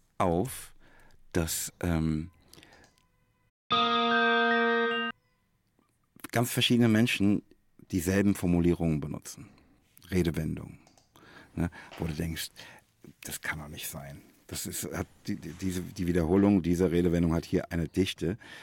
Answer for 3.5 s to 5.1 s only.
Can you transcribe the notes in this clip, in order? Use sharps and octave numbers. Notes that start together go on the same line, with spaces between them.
A#3 D#6
G6
A#6
F7